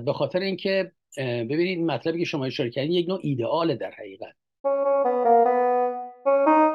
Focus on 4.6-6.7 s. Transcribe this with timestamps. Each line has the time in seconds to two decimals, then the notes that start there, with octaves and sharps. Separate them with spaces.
4.64 C#4
4.85 C#4
5.05 B3
5.25 A#3
5.45 B3
6.26 C#4
6.46 D#4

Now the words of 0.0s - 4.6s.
به خاطر اینکه ببینید مطلبی که شما اشاره کردین یک نوع ایدئال در حقیقت.